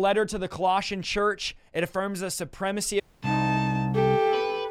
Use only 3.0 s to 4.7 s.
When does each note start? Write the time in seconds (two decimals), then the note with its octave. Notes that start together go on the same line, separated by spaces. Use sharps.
3.24 C2 D#4 A5
3.94 G4 A4
4.34 B4